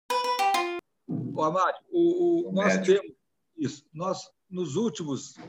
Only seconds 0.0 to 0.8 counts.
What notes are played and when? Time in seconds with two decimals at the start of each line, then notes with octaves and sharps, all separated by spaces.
0.10 B4
0.24 B4
0.39 G4
0.54 F4